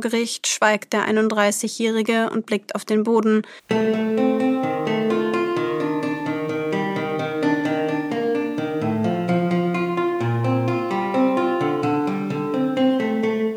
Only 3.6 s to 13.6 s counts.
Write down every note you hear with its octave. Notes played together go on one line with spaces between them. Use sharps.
A3
A3
C4
C4
D#3
A3
F4
F4
D#3
D4
D4
D#3
D#3
G3
D#3
D#3
D4
D#3
D4
A#3
D4
D#3
A2
F3
F3
F3
F4
F4
A#2
C4
F4
G3
C4
F4
D3
D3
G3
D3
C4
C4
A3
A3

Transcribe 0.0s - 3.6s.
Gericht schweigt der 31-Jährige und blickt auf den Boden,